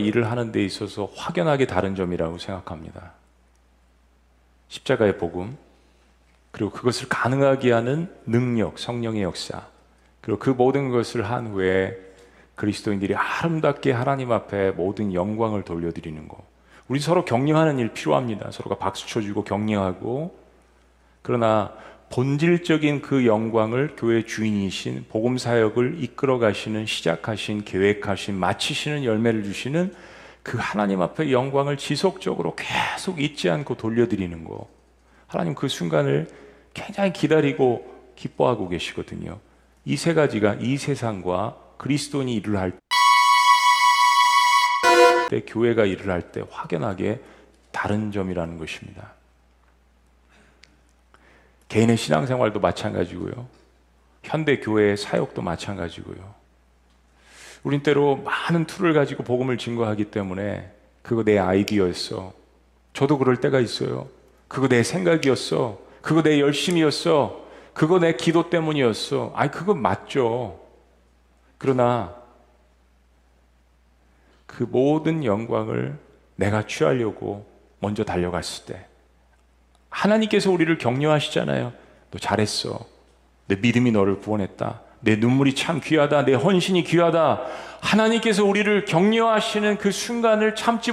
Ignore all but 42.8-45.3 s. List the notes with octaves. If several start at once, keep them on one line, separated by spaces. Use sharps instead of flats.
B5 C#6
F4 B4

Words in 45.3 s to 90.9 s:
때, 교회가 일을 할때 확연하게 다른 점이라는 것입니다. 개인의 신앙생활도 마찬가지고요. 현대 교회의 사역도 마찬가지고요. 우린 때로 많은 tool을 가지고 복음을 증거하기 때문에 그거 내 아이디어였어. 저도 그럴 때가 있어요. 그거 내 생각이었어. 그거 내 열심이었어. 그거 내 기도 때문이었어. 아니, 그거 맞죠. 그러나 그 모든 영광을 내가 취하려고 먼저 달려갔을 때 하나님께서 우리를 격려하시잖아요. 너 잘했어. 내 믿음이 너를 구원했다. 내 눈물이 참 귀하다. 내 헌신이 귀하다. 하나님께서 우리를 격려하시는 그 순간을 참지